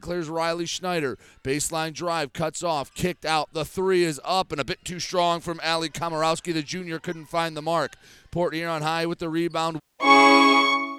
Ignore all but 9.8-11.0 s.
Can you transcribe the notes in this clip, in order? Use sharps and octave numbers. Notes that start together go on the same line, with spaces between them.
C#4 E4 G#4 C#6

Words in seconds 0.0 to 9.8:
Clair's Riley Schneider. Baseline drive cuts off. Kicked out. The three is up and a bit too strong from Ali Komorowski. The junior couldn't find the mark. Port Huron high with the rebound.